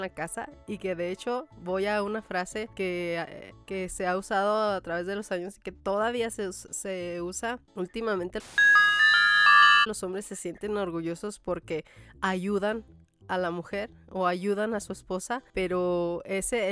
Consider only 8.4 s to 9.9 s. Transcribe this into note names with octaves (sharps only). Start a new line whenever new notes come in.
G#6
D#6
A6
F6
D6
F#7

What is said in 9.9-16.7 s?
los hombres se sienten orgullosos porque ayudan a la mujer o ayudan a su esposa, pero ese